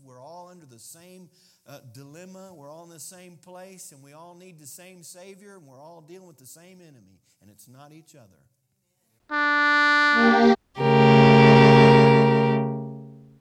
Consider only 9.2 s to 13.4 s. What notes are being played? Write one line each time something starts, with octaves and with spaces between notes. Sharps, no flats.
D4
A#3 G4
C#3 A3 G4 A#4